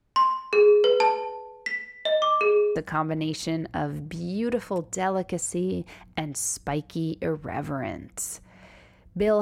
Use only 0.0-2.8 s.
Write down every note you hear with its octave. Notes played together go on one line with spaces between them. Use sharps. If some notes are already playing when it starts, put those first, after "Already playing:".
C6
G#4
B4
A5
B6
D#5
D6
G#4